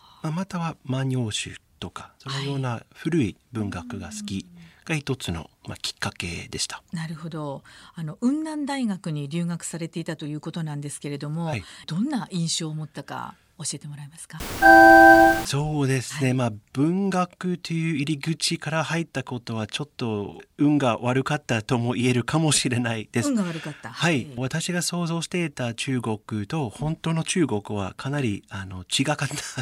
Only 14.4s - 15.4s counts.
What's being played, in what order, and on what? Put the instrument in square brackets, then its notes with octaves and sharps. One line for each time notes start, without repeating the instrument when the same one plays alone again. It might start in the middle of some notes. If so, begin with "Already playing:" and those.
[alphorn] E4 [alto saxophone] G5